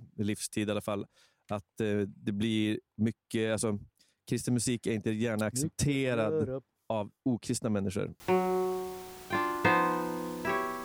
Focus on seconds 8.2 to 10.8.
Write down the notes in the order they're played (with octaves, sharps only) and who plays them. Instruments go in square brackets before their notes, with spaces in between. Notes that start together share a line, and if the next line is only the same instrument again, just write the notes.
[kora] F#3
D4 F4 G5
F3 B3 D#4 C5
E4 G4 C#5